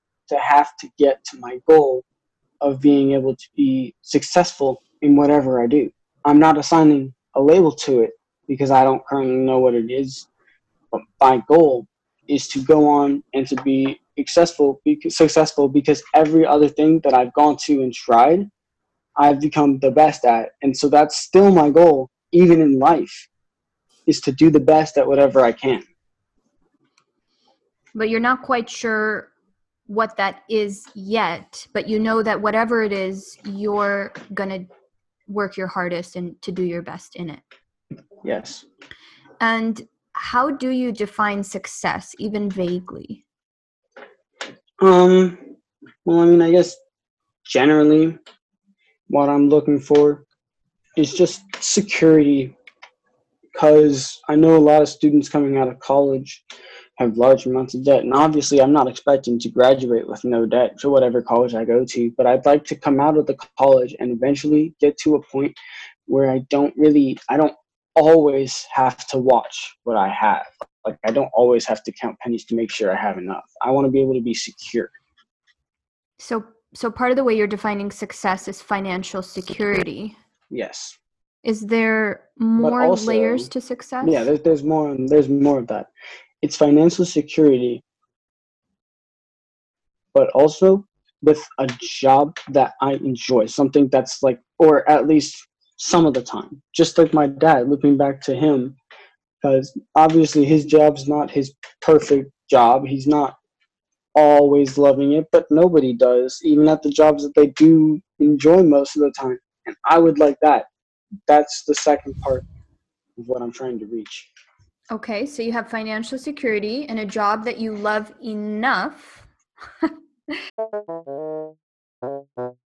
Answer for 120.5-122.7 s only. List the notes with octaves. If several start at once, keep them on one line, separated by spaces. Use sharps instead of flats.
A3
G#3
E3
C#3
D#3
B2
C#3
B2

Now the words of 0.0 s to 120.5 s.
to have to get to my goal of being able to be successful in whatever I do. I'm not assigning a label to it because I don't currently know what it is. But my goal is to go on and to be successful, because, successful because every other thing that I've gone to and tried, I've become the best at. And so that's still my goal, even in life, is to do the best at whatever I can. but you're not quite sure what that is yet but you know that whatever it is you're gonna work your hardest and to do your best in it Yes. and how do you define success even vaguely Um, well, I mean, I guess generally what I'm looking for is just security because I know a lot of students coming out of college have large amounts of debt. And obviously, I'm not expecting to graduate with no debt to whatever college I go to, but I'd like to come out of the college and eventually get to a point where I don't really, I don't always have to watch what I have. Like, I don't always have to count pennies to make sure I have enough. I want to be able to be secure. so so part of the way you're defining success is financial security Yes. is there more also- layers to success Yeah, there's, there's more. There's more of that. It's financial security, but also with a job that I enjoy, something that's like, or at least some of the time, just like my dad. Looking back to him, because obviously his job's not his perfect job. He's not always loving it, but nobody does, even at the jobs that they do enjoy most of the time. And I would like that. That's the second part of what I'm trying to reach. Okay, so you have financial security and a job that you love enough,